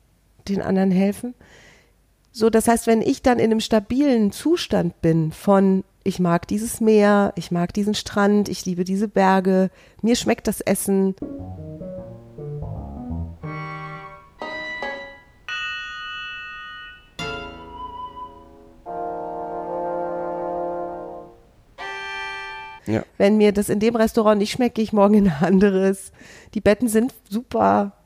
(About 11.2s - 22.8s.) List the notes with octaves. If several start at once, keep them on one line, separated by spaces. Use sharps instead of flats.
C#4
F#2
D#3
F#3
A#2
D3
G#1
C#2
B3
E2
D#3 G3 C#6
D#4 B5
C#4
D#6 F#6 A#6 D#7 E7 F#7
A1 E2 C#3 A4 F5 B5
A#2 D#3 F3
G4 A5